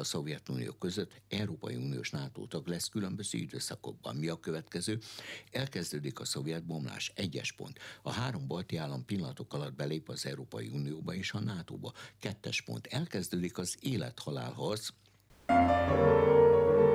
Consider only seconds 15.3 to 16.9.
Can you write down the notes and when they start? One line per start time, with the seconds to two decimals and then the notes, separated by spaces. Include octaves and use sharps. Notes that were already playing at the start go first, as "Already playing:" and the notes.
15.49 F2 F5
15.68 D5
15.88 D3 C#5
15.91 G3 A#3
16.07 A4
16.27 F2 A#4
16.53 C#5
16.66 D3 G3 A#3
16.78 A4